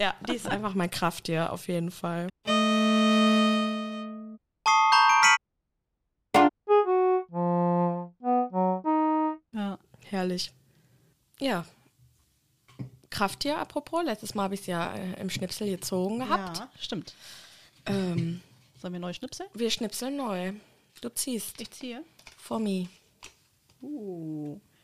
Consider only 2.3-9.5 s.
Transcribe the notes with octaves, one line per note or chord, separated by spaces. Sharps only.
A3 D#5
A5 C#6 D#6 C7
A#5 B5 C#6 G6
D7
F6 B6 C#7 D#7 F#7
D4 F4 G#4 F#5 A#5
G#4
F#4
F3
B3
F#3
D#4